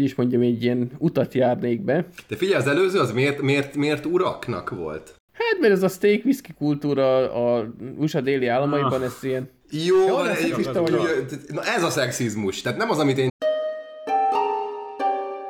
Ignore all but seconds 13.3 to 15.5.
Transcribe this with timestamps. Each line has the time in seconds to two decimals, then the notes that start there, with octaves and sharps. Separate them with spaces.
13.42 D#5
14.07 A4 G5
14.32 G#4 A5 A#5
14.99 G4 C#5 D5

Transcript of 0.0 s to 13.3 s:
is mondjam, egy ilyen utat járnék be. De figyelj, az előző az miért, miért, miért uraknak volt? Hát, mert ez a steak whisky kultúra a USA déli államaiban, ah. ez ilyen jó, Jó van, egy, na ez a szexizmus. Tehát nem az, amit én